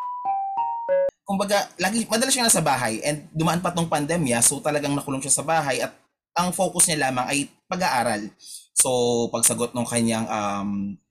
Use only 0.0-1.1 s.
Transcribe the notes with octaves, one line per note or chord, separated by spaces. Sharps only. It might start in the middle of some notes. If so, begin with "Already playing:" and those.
Already playing: B5
G5
A#5
C#5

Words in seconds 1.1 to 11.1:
kumbaga, lagi, madalas siya nasa bahay and dumaan pa tong pandemya, so talagang nakulong siya sa bahay at ang focus niya lamang ay pag-aaral. So, pagsagot ng kanyang um,